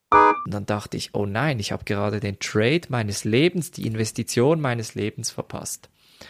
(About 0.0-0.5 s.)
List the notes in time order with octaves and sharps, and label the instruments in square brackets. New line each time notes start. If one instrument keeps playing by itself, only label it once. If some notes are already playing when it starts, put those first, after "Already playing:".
[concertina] D#4 G#4 B4 [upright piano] D6